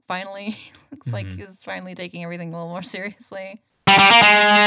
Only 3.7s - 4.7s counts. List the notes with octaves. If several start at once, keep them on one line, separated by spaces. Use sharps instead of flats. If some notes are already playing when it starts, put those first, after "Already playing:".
G3
G3
A#3
G#3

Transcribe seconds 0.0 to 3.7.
Finally, looks like Mhm. he's finally taking everything a little more seriously.